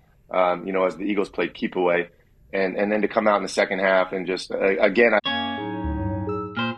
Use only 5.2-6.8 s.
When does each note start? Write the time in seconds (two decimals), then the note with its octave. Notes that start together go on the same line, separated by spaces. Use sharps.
5.26 F#2 A#3 C#4 C#5
5.58 A2 F#3 D#4 G#4
5.84 D2
5.99 G2
6.27 G#4 E6
6.57 A#2 C5 F6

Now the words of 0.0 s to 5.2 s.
um, you know, as the Eagles played keep away. And, and then to come out in the second half and just, uh, again, I